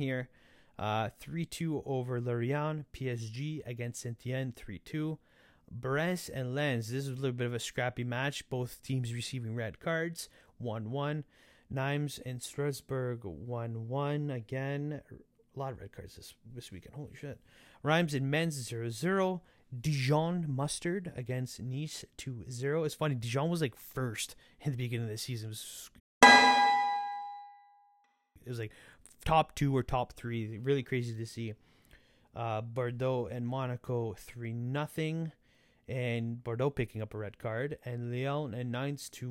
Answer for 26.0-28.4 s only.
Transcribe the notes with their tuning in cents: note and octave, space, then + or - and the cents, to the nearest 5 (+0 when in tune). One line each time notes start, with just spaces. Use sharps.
G#5 -30 B5 +0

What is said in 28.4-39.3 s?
it was like top two or top three. Really crazy to see. Uh, Bordeaux and Monaco 3 0. And Bordeaux picking up a red card, and Lyon and Nantes to